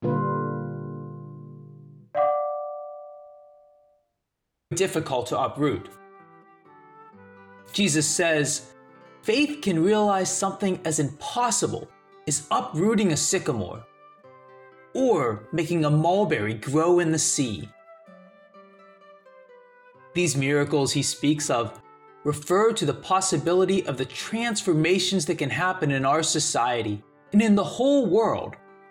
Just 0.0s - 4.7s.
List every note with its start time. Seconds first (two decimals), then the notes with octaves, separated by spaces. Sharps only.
0.02 A#2 D3 G3 F4 B4
2.15 D5 F5 F#5 D6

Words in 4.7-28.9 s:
difficult to uproot. Jesus says, faith can realize something as impossible as uprooting a sycamore or making a mulberry grow in the sea. These miracles he speaks of refer to the possibility of the transformations that can happen in our society and in the whole world